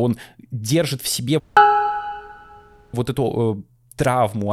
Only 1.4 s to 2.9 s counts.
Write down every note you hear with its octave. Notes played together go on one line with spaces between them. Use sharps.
G#4 G#5 E6 F#6